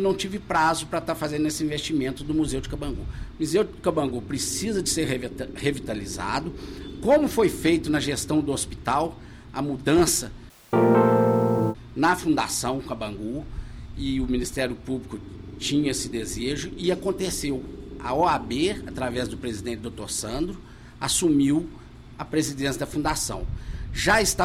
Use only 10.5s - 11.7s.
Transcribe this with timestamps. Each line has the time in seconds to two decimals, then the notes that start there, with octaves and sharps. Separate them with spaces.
10.73 A#2 F3 A3 G4 A#4
10.95 A4 C5
11.58 A2